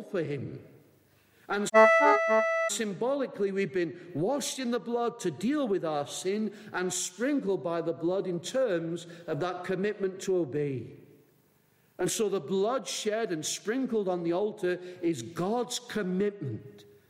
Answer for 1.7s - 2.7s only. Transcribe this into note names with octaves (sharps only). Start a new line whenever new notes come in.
A3 E5
D4 G#4
A3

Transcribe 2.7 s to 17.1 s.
symbolically, we've been washed in the blood to deal with our sin and sprinkled by the blood in terms of that commitment to obey. And so the blood shed and sprinkled on the altar is God's commitment